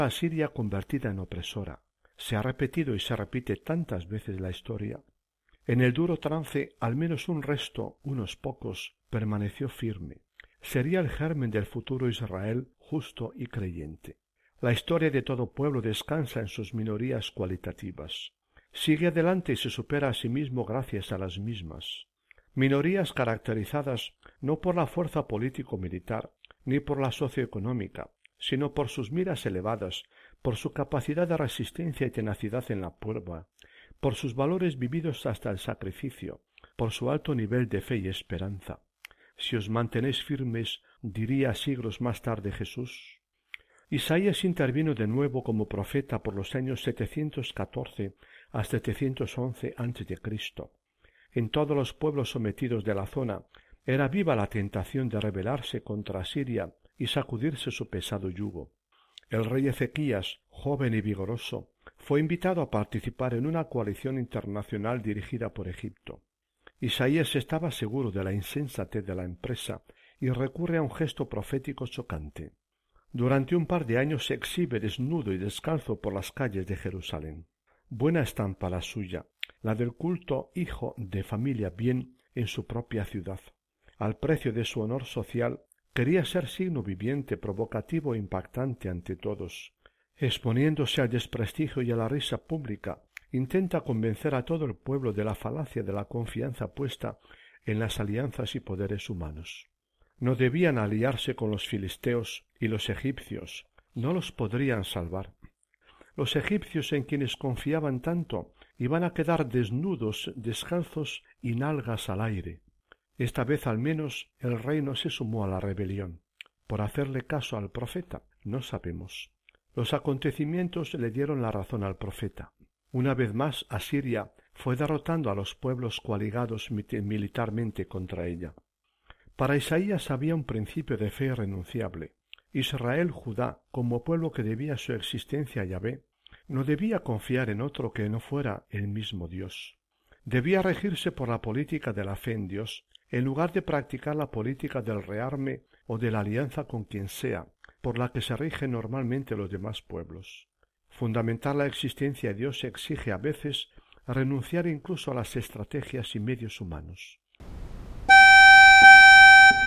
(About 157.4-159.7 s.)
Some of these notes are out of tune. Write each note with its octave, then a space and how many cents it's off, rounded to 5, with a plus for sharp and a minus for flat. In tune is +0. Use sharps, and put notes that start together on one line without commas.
G5 -20
G5 -20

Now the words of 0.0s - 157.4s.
Asiria convertida en opresora. Se ha repetido y se repite tantas veces la historia. En el duro trance al menos un resto, unos pocos, permaneció firme. Sería el germen del futuro Israel justo y creyente. La historia de todo pueblo descansa en sus minorías cualitativas. Sigue adelante y se supera a sí mismo gracias a las mismas. Minorías caracterizadas no por la fuerza político-militar, ni por la socioeconómica, sino por sus miras elevadas, por su capacidad de resistencia y tenacidad en la prueba, por sus valores vividos hasta el sacrificio, por su alto nivel de fe y esperanza. Si os mantenéis firmes, diría siglos más tarde Jesús, Isaías intervino de nuevo como profeta por los años 714 a 711 a.C. En todos los pueblos sometidos de la zona era viva la tentación de rebelarse contra Siria y sacudirse su pesado yugo. El rey Ezequías, joven y vigoroso, fue invitado a participar en una coalición internacional dirigida por Egipto. Isaías estaba seguro de la insensatez de la empresa y recurre a un gesto profético chocante. Durante un par de años se exhibe desnudo y descalzo por las calles de Jerusalén. Buena estampa la suya, la del culto hijo de familia bien en su propia ciudad. Al precio de su honor social, quería ser signo viviente, provocativo e impactante ante todos. Exponiéndose al desprestigio y a la risa pública, intenta convencer a todo el pueblo de la falacia de la confianza puesta en las alianzas y poderes humanos no debían aliarse con los filisteos y los egipcios, no los podrían salvar. Los egipcios en quienes confiaban tanto iban a quedar desnudos, descalzos y nalgas al aire. Esta vez al menos el rey no se sumó a la rebelión. Por hacerle caso al profeta, no sabemos. Los acontecimientos le dieron la razón al profeta. Una vez más Asiria fue derrotando a los pueblos coaligados militarmente contra ella. Para Isaías había un principio de fe irrenunciable. Israel, Judá, como pueblo que debía su existencia a Yahvé, no debía confiar en otro que no fuera el mismo Dios. Debía regirse por la política de la fe en Dios, en lugar de practicar la política del rearme o de la alianza con quien sea, por la que se rigen normalmente los demás pueblos. Fundamentar la existencia de Dios exige a veces renunciar incluso a las estrategias y medios humanos.